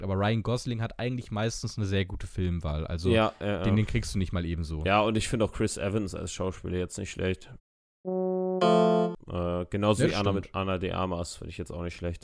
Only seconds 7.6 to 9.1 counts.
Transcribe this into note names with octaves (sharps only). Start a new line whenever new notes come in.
F#3
F3 A3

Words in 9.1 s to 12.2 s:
Äh, genauso Ja, wie Anna mit Anna de Armas finde ich jetzt auch nicht schlecht.